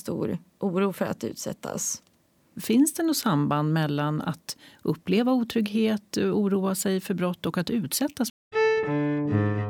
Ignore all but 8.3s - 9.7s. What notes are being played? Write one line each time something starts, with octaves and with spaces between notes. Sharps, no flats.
A4
D3
G#2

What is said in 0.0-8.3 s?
stor oro för att utsättas. Finns det något samband mellan att uppleva otrygghet, oroa sig för brott och att utsättas